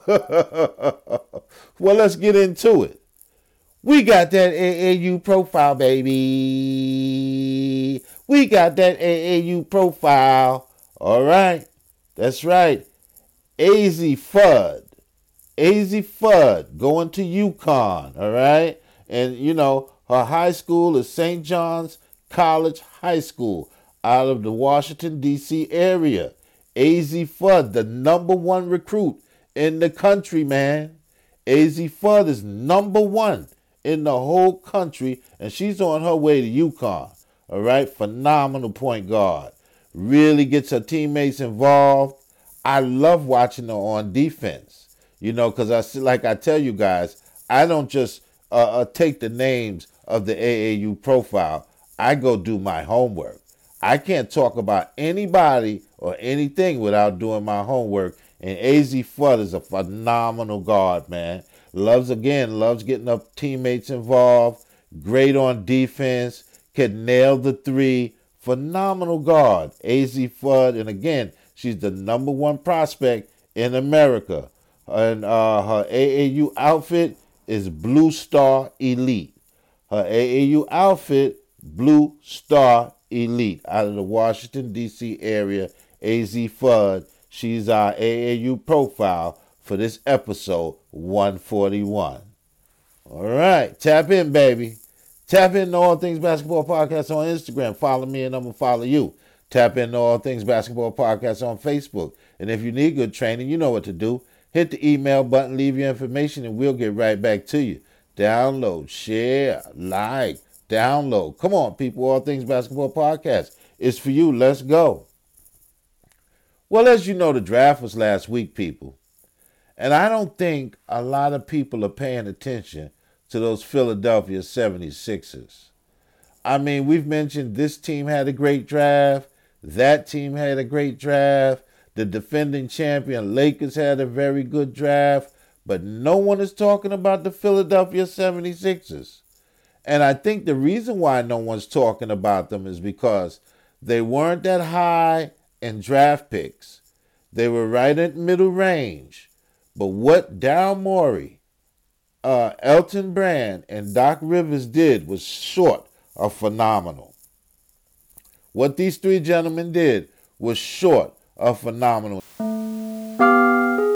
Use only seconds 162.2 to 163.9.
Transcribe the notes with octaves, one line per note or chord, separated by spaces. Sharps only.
A3
B3 G4 F5 D6 F6
G#4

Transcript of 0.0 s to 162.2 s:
well, let's get into it. We got that AAU profile, baby. We got that AAU profile. All right. That's right. Azzi Fudd. Azzi Fudd going to UConn. All right. And, you know, her high school is St. John's College High School out of the Washington, D.C. area. Azzi Fudd, the number one recruit in the country, man. Azzi Fudd is number one in the whole country, and she's on her way to UConn. All right, phenomenal point guard. Really gets her teammates involved. I love watching her on defense. You know, because I like I tell you guys, I don't just uh, uh, take the names of the AAU profile. I go do my homework. I can't talk about anybody or anything without doing my homework. And Azzi Fudd is a phenomenal guard, man. Loves again, loves getting up teammates involved. Great on defense. Can nail the three. Phenomenal guard, Azzi Fudd. And again, she's the number one prospect in America. And uh, her AAU outfit is Blue Star Elite. Her AAU outfit, Blue Star elite out of the Washington, D.C. area, Azzi Fudd. She's our AAU profile for this episode 141. All right, tap in, baby. Tap into All Things Basketball Podcast on Instagram. Follow me and I'm going to follow you. Tap into All Things Basketball Podcast on Facebook. And if you need good training, you know what to do. Hit the email button, leave your information, and we'll get right back to you. Download, share, like, download. Come on, people. All Things Basketball Podcast. It's for you. Let's go. Well, as you know, the draft was last week, people. And I don't think a lot of people are paying attention to those Philadelphia 76ers. I mean, we've mentioned this team had a great draft, that team had a great draft, the defending champion Lakers had a very good draft, but no one is talking about the Philadelphia 76ers. And I think the reason why no one's talking about them is because they weren't that high in draft picks. They were right at middle range. But what Daryl Morey uh, Elton Brand and Doc Rivers did was short of phenomenal. What these three gentlemen did was short of phenomenal.